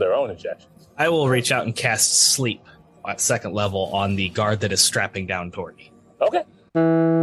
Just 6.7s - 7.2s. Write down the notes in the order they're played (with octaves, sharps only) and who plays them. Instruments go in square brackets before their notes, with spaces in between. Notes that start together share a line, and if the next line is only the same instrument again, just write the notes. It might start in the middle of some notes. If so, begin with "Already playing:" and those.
[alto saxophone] E3